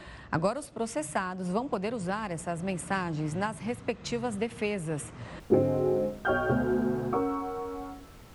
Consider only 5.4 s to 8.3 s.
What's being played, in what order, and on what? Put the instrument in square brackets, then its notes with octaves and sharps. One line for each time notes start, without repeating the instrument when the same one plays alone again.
[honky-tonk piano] G#2 D3 F#3 G#3 C4
B1 C#5 D#5 G5 F6 G6
D2 B2
C#4 A#4 F#5 C#6 E6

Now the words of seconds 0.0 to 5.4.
Agora, os processados vão poder usar essas mensagens nas respectivas defesas.